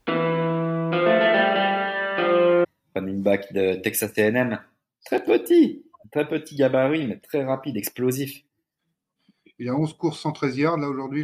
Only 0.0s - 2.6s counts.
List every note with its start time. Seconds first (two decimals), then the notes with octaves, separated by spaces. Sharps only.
0.08 E3
0.93 F3
1.06 A3
1.21 A3
1.34 G3
1.56 G3
2.18 F3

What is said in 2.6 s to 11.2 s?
Running back de Texas A&M. Très petit. Très petit gabarit, mais très rapide, explosif. Il a 11 courses 113 yards là aujourd'hui.